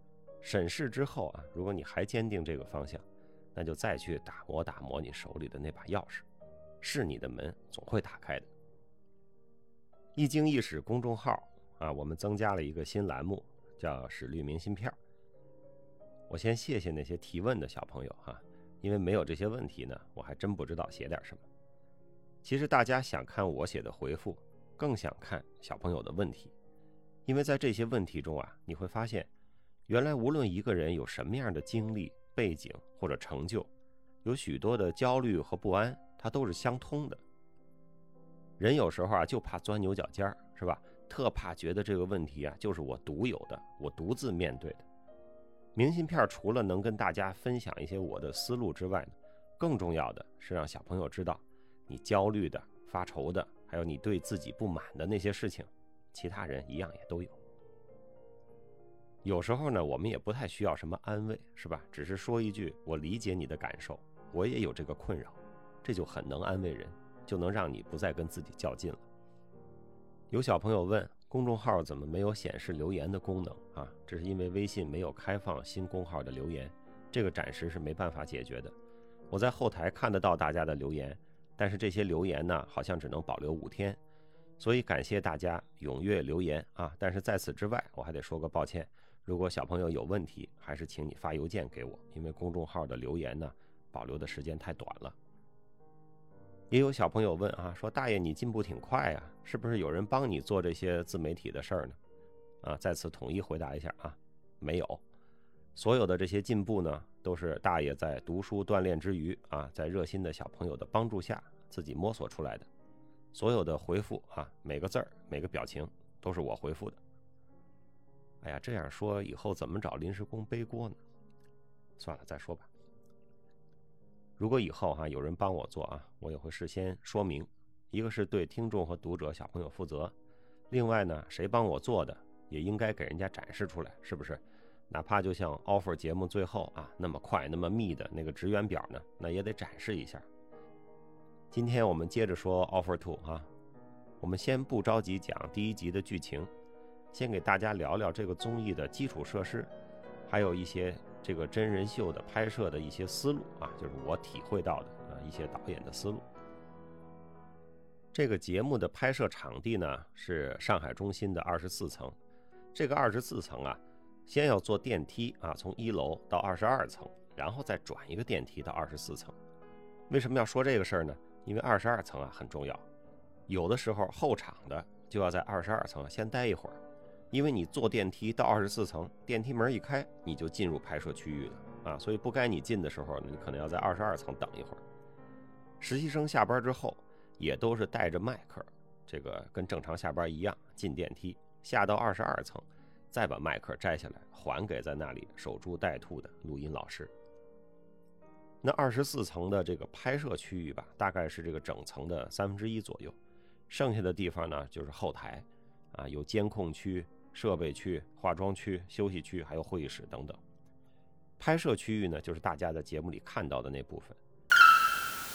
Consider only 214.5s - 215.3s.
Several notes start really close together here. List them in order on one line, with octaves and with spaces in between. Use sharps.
F6 G6 E6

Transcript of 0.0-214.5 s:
审视之后啊，如果你还坚定这个方向，那就再去打磨打磨你手里的那把钥匙，是你的门总会打开的。一经一史公众号啊，我们增加了一个新栏目，叫“史律明信片”。我先谢谢那些提问的小朋友哈，因为没有这些问题呢，我还真不知道写点什么。其实大家想看我写的回复，更想看小朋友的问题，因为在这些问题中啊，你会发现。原来，无论一个人有什么样的经历、背景或者成就，有许多的焦虑和不安，它都是相通的。人有时候啊，就怕钻牛角尖儿，是吧？特怕觉得这个问题啊，就是我独有的，我独自面对的。明信片除了能跟大家分享一些我的思路之外呢，更重要的是让小朋友知道，你焦虑的、发愁的，还有你对自己不满的那些事情，其他人一样也都有。有时候呢，我们也不太需要什么安慰，是吧？只是说一句“我理解你的感受，我也有这个困扰”，这就很能安慰人，就能让你不再跟自己较劲了。有小朋友问，公众号怎么没有显示留言的功能啊？这是因为微信没有开放新公号的留言，这个暂时是没办法解决的。我在后台看得到大家的留言，但是这些留言呢，好像只能保留五天，所以感谢大家踊跃留言啊！但是在此之外，我还得说个抱歉。如果小朋友有问题，还是请你发邮件给我，因为公众号的留言呢，保留的时间太短了。也有小朋友问啊，说大爷你进步挺快呀，是不是有人帮你做这些自媒体的事儿呢？啊，在此统一回答一下啊，没有，所有的这些进步呢，都是大爷在读书锻炼之余啊，在热心的小朋友的帮助下自己摸索出来的。所有的回复啊，每个字儿、每个表情都是我回复的。哎呀，这样说以后怎么找临时工背锅呢？算了，再说吧。如果以后哈有人帮我做啊，我也会事先说明，一个是对听众和读者小朋友负责，另外呢，谁帮我做的也应该给人家展示出来，是不是？哪怕就像 offer 节目最后啊那么快那么密的那个职员表呢，那也得展示一下。今天我们接着说 offer two 啊，我们先不着急讲第一集的剧情。先给大家聊聊这个综艺的基础设施，还有一些这个真人秀的拍摄的一些思路啊，就是我体会到的啊一些导演的思路。这个节目的拍摄场地呢是上海中心的二十四层，这个二十四层啊，先要坐电梯啊，从一楼到二十二层，然后再转一个电梯到二十四层。为什么要说这个事儿呢？因为二十二层啊很重要，有的时候候场的就要在二十二层先待一会儿。因为你坐电梯到二十四层，电梯门一开，你就进入拍摄区域了啊，所以不该你进的时候，你可能要在二十二层等一会儿。实习生下班之后，也都是带着麦克，这个跟正常下班一样，进电梯下到二十二层，再把麦克摘下来还给在那里守株待兔的录音老师。那二十四层的这个拍摄区域吧，大概是这个整层的三分之一左右，剩下的地方呢就是后台，啊，有监控区。设备区、化妆区、休息区，还有会议室等等。拍摄区域呢，就是大家在节目里看到的那部分。